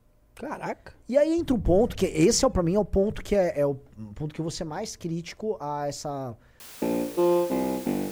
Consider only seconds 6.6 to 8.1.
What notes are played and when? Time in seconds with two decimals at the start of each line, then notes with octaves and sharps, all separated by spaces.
6.81 A#1
7.17 F3
7.50 C2
7.85 G1